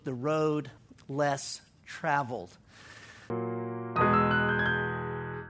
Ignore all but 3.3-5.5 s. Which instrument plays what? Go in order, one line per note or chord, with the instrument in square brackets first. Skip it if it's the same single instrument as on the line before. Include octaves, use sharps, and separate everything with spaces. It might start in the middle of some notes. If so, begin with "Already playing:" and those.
Already playing: [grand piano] A#2 F#3 A#3
E2 B2 G#3 D#6
E6
F#6
G6
G#6
G6